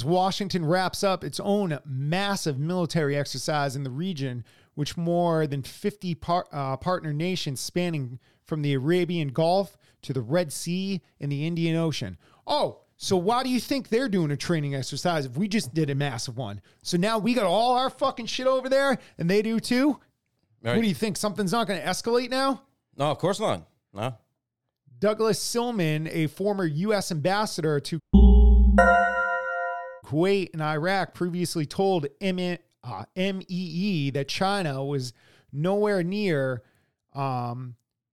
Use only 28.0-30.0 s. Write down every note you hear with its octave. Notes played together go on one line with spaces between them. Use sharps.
A#1 G3 G#3
C5 F5 B5 F6 F#6 A#6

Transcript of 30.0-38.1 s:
Kuwait and Iraq, previously told M- uh, MEE that China was nowhere near um,